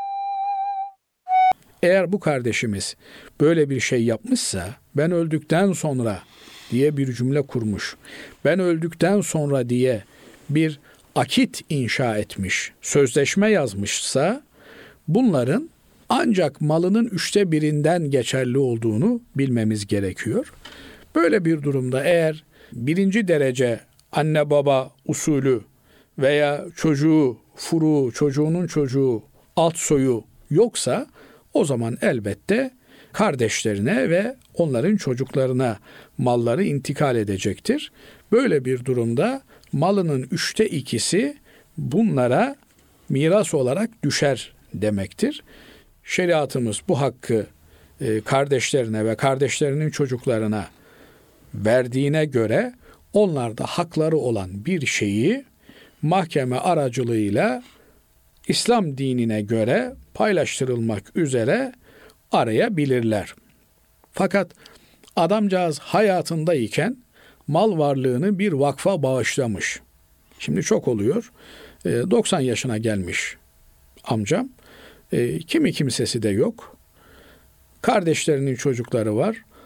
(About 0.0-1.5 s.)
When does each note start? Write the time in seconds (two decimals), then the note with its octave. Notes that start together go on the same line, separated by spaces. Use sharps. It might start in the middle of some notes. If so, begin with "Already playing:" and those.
Already playing: G5
1.28 F#5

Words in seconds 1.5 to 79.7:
Eğer bu kardeşimiz böyle bir şey yapmışsa ben öldükten sonra diye bir cümle kurmuş. Ben öldükten sonra diye bir akit inşa etmiş, sözleşme yazmışsa bunların ancak malının üçte birinden geçerli olduğunu bilmemiz gerekiyor. Böyle bir durumda eğer birinci derece anne baba usulü veya çocuğu, furu, çocuğunun çocuğu, alt soyu yoksa o zaman elbette kardeşlerine ve onların çocuklarına malları intikal edecektir. Böyle bir durumda malının üçte ikisi bunlara miras olarak düşer demektir. Şeriatımız bu hakkı e, kardeşlerine ve kardeşlerinin çocuklarına verdiğine göre onlar da hakları olan bir şeyi mahkeme aracılığıyla İslam dinine göre paylaştırılmak üzere arayabilirler. Fakat adamcağız hayatındayken mal varlığını bir vakfa bağışlamış. Şimdi çok oluyor. 90 yaşına gelmiş amcam. E, kimi kimsesi de yok. Kardeşlerinin çocukları var.